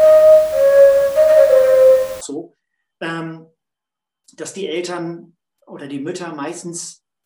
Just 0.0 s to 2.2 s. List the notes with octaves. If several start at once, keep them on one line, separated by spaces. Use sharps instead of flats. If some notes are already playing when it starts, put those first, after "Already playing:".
Already playing: D#5
C#5
D#5
D#5
C#5
C5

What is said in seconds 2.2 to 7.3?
so, ähm, dass die Eltern oder die Mütter meistens